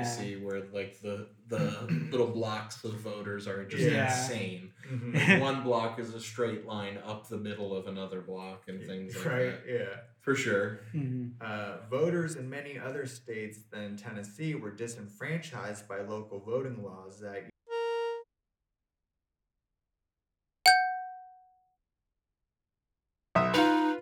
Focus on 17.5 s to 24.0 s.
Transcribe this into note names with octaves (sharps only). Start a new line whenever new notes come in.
A#4
F#5 G6
B1 E5 D#6
D#4 F4 B4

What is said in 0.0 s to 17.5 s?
we see where like the the little blocks of voters are just Yeah. insane. Mm-hmm. Like one block is a straight line up the middle of another block and things like right? that. Yeah. For sure. Mhm. Uh, voters in many other states than Tennessee were disenfranchised by local voting laws that